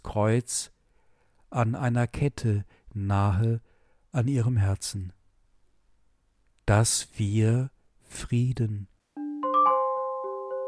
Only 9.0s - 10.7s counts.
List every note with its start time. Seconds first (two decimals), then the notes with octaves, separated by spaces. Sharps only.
9.17 D4
9.43 C5 C6
9.54 D6
9.66 C5 G#5 C6
9.96 C5
10.24 G4
10.51 C5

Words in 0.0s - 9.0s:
Kreuz an einer Kette nahe an ihrem Herzen, dass wir Frieden